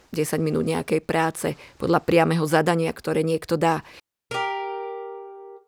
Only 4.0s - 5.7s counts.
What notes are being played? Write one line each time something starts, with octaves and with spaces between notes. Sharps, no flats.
G4 A#4